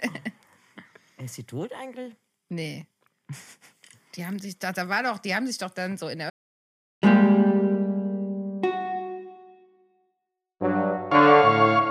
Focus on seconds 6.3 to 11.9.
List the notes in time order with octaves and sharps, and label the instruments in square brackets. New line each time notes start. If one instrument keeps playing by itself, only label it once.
[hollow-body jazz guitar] G3 G#3 A#3 G4
F#4
[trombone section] G2 F#3
[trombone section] D3 [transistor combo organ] C#5 F5
[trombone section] A2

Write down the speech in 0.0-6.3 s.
Ist sie tot eigentlich? nee. Die haben sich, da, da war doch, die haben sich doch dann so in der